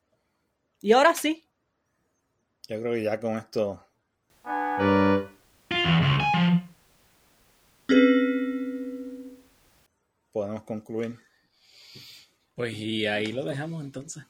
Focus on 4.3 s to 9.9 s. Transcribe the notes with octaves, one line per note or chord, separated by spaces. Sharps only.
B3 D4 G#5
G2 A#4 B4 C#5 D5
F4
E2
C#2
G#5
F3
C4 C#4 G#4 B4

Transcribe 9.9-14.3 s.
podemos concluir. Pues y ahí lo dejamos entonces.